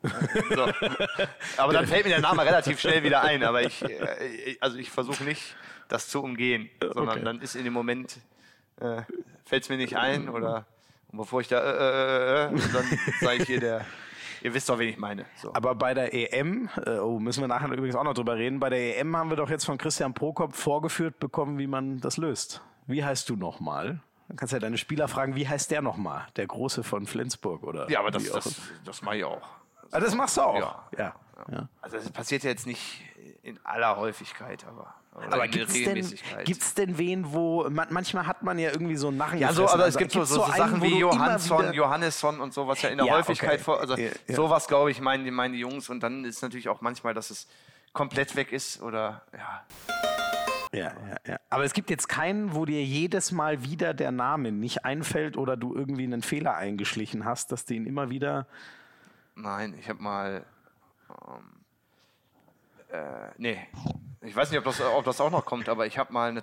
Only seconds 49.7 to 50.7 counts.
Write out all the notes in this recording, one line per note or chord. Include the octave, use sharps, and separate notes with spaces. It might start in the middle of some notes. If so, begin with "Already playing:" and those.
F5
D#5
F5
D#5
C5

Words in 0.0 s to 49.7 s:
So. Aber dann fällt mir der Name relativ schnell wieder ein. Aber ich, äh, also ich versuche nicht, das zu umgehen, sondern Okay. dann ist in dem Moment, äh, fällt es mir nicht ein oder und bevor ich da, äh, äh, äh, und dann sage ich hier der, ihr wisst doch, wen ich meine. So. Aber bei der EM, äh, oh, müssen wir nachher übrigens auch noch drüber reden, bei der EM haben wir doch jetzt von Christian Prokop vorgeführt bekommen, wie man das löst. Wie heißt du nochmal? Dann kannst du ja deine Spieler fragen, wie heißt der nochmal? Der Große von Flensburg oder? Ja, aber das, das, das mache ich auch. Ah, das machst du auch. Ja. ja. ja. Also das passiert ja jetzt nicht in aller Häufigkeit, aber, Aber der gibt's denn, gibt's denn wen, wo man, manchmal hat man ja irgendwie so Narren ja, so, aber es Also gibt so, so, so einen, Sachen wie Johansson, Johannesson und so, was ja in der Ja, Häufigkeit okay. vor, also Ja, sowas glaube ich meinen die, meinen die Jungs und dann ist natürlich auch manchmal, dass es komplett weg ist oder ja.